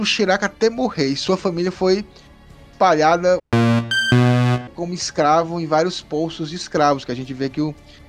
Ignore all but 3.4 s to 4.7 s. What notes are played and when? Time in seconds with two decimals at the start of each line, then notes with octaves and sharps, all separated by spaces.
3.53 A#2
3.91 G6
4.12 B2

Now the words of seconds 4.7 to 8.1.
como escravo em vários poços de escravos, que a gente vê que o,